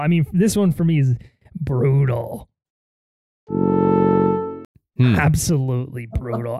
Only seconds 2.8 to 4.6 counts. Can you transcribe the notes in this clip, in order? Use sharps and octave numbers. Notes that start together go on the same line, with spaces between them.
F#1 A4